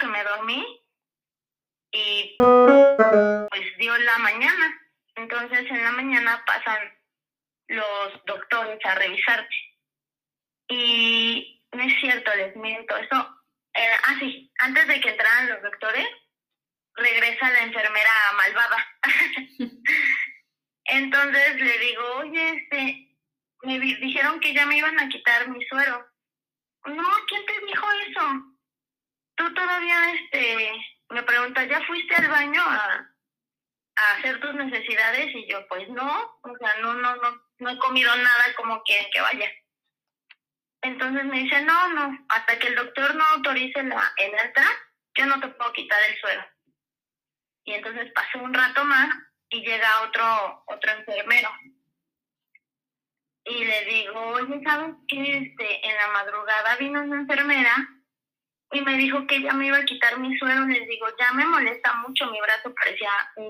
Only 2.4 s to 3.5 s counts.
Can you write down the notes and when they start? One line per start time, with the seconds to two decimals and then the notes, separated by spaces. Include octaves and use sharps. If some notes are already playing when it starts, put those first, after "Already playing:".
Already playing: B3
2.67 C#4
2.99 A3
3.13 G#3